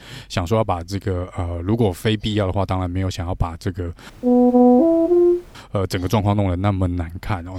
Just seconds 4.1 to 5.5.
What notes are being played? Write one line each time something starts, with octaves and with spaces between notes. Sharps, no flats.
B3
B3
E4
F4